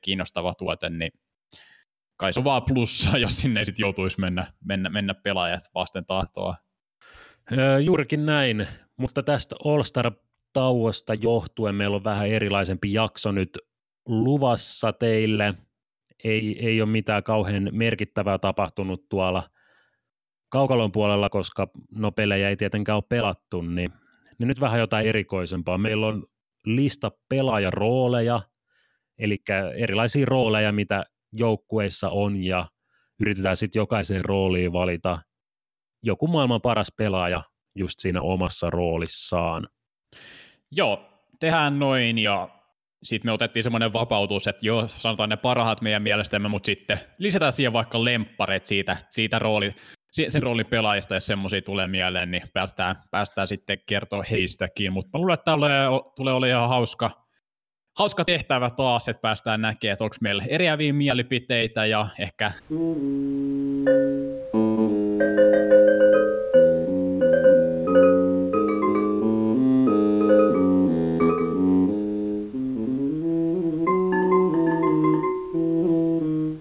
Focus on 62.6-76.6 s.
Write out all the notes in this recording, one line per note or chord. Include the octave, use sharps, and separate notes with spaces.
D#3
E3
D#3
C#3
C5 D#5
A2
A2
G#2
C#5 E5
C5 D#5
C#5 E5
C5 D#5
C#5
C5
A4 C#5
E2 C5
F#2
E2 C5
C#5
F#2 C5
E2
F#2 A4
C5
A4
G#2 A4
G#4
F#4
G#2
G#4
A2
C3
G#2 A4
A4
C5
A4
E2
F#2 G#4
E2
E2 G#4
A4
E2 G#4
F#2
G#2
C3
A2
C3
C#3
D#3
E3
F#3
E3
D#3
E3
F#3 F#4
D#4
E4
F#4
D#3
E3 E4
D#4
E4
F#4
D#3 E4
F#4
E4
F#4
E3
F#3
E3
D#3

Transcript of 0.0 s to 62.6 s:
kiinnostava tuote, niin kai se on vaan plussa, jos sinne sitten joutuisi mennä, mennä, mennä pelaajat vasten tahtoa. Juurikin näin, mutta tästä All-Star-tauosta johtuen meillä on vähän erilaisempi jakso nyt luvassa teille. Ei, ei ole mitään kauhean merkittävää tapahtunut tuolla kaukalon puolella, koska no pelejä ei tietenkään ole pelattu, niin, niin nyt vähän jotain erikoisempaa. Meillä on lista pelaajarooleja, eli erilaisia rooleja, mitä joukkueissa on ja yritetään sitten jokaiseen rooliin valita joku maailman paras pelaaja just siinä omassa roolissaan. Joo, tehdään noin ja sitten me otettiin semmoinen vapautus, että joo, sanotaan ne parhaat meidän mielestämme, mutta sitten lisätään siihen vaikka lemppareet siitä, siitä rooli, sen roolin pelaajista, jos semmoisia tulee mieleen, niin päästään, päästään sitten kertoa heistäkin, mutta luulen, että tämä tulee olemaan ihan hauska, hauska tehtävä taas, että päästään näkemään, että onko meillä eriäviä mielipiteitä ja ehkä